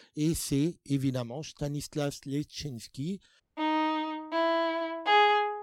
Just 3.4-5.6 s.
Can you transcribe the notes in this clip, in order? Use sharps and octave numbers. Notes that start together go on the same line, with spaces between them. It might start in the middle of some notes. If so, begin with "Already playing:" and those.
D#4
E4
G#4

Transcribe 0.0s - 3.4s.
et c'est évidemment Stanislas Leszczynski,